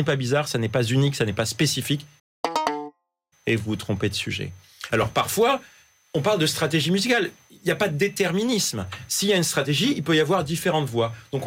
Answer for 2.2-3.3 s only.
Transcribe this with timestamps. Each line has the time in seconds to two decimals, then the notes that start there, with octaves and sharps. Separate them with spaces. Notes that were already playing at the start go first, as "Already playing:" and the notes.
2.44 E3
2.56 D#4
2.67 D3